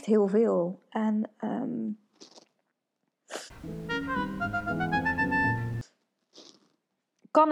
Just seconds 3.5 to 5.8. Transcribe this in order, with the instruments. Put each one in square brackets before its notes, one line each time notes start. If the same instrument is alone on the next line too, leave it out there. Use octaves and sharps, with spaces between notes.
[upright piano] E3 A3
[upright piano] F#2 [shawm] A#4
[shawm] C5
[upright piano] D#3 G3 C4 D#4 [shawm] B4
[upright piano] G#2 [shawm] F5
[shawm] F5
[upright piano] E3 G#3 B3 E4 [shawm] F5
[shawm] F#5
[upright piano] F2 [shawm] G#5
[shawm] A5
[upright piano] C#3 F#3 B3 [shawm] A5
[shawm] A5
[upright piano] A#2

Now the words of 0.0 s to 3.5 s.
heel veel. En um,